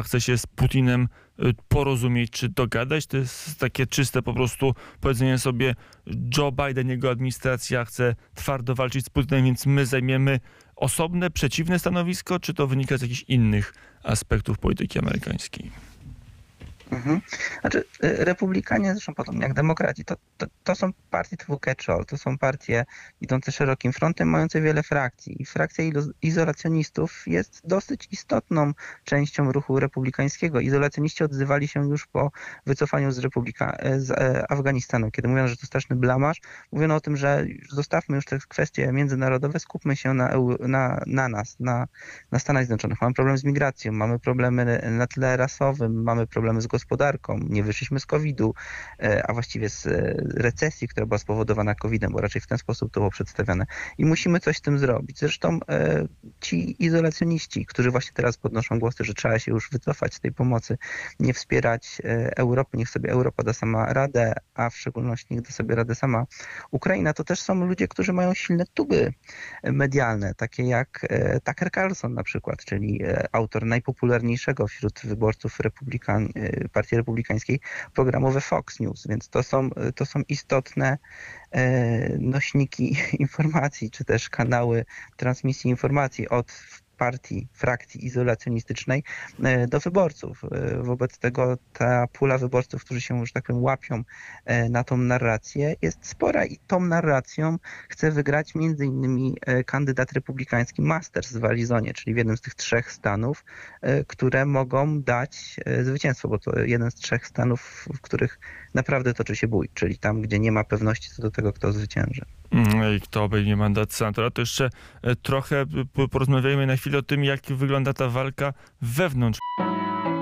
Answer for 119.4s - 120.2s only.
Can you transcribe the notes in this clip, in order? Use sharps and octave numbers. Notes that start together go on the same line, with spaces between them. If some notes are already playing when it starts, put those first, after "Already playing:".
Already playing: B5
G#2 F#3 E4
E3 C#4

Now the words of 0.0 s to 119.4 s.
chce się z Putinem e, porozumieć czy dogadać. To jest takie czyste po prostu powiedzenie sobie Joe Biden, jego administracja chce twardo walczyć z Putinem, więc my zajmiemy osobne, przeciwne stanowisko, czy to wynika z jakichś innych aspektów polityki amerykańskiej? Mhm. Znaczy, y, republikanie, zresztą podobnie jak demokraci, to, to, to są partie typu catch-all, to są partie idące szerokim frontem, mające wiele frakcji. I frakcja izolacjonistów jest dosyć istotną częścią ruchu republikańskiego. Izolacjoniści odzywali się już po wycofaniu z, Republika, e, z e, Afganistanu, kiedy mówiono, że to straszny blamasz. Mówiono o tym, że zostawmy już te kwestie międzynarodowe, skupmy się na, na, na nas, na, na Stanach Zjednoczonych. Mamy problem z migracją, mamy problemy na tle rasowym, mamy problemy z gospodarką, nie wyszliśmy z COVID-u, e, a właściwie z e, recesji, która była spowodowana COVID-em, bo raczej w ten sposób to było przedstawiane. I musimy coś z tym zrobić. Zresztą e, ci izolacjoniści, którzy właśnie teraz podnoszą głosy, że trzeba się już wycofać z tej pomocy, nie wspierać Europy, niech sobie Europa da sama radę, a w szczególności niech da sobie radę sama Ukraina, to też są ludzie, którzy mają silne tuby medialne, takie jak Tucker Carlson na przykład, czyli autor najpopularniejszego wśród wyborców republikan, Partii Republikańskiej programowe Fox News, więc to są, to są istotne e, nośniki informacji, czy też kanały transmisji informacji od partii, frakcji izolacjonistycznej e, do wyborców. E, wobec tego ta pula wyborców, którzy się, że tak powiem, łapią e, na tą narrację jest spora i tą narracją chce wygrać między innymi kandydat republikański Masters w Arizonie, czyli w jednym z tych trzech stanów, które mogą dać zwycięstwo, bo to jeden z trzech stanów, w których naprawdę toczy się bój, czyli tam, gdzie nie ma pewności co do tego, kto zwycięży. Mm, kto obejmie mandat senatora, to jeszcze e, trochę porozmawiajmy na chwilę o tym, jak wygląda ta walka wewnątrz